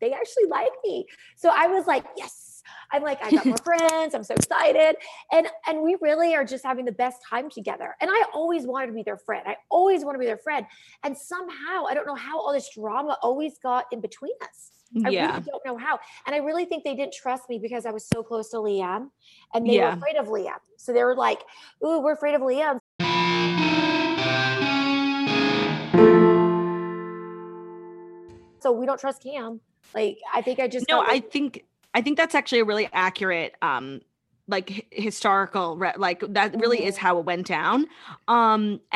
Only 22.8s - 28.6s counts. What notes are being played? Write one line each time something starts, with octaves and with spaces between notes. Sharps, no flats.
F3 B5
D#4 E4
G4 E5
C#4
D#2 G#4
F3 A3